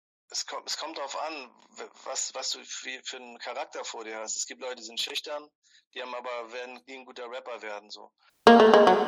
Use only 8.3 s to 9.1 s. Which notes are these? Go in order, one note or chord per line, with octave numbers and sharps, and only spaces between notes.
A#3
A3
G#3
F#3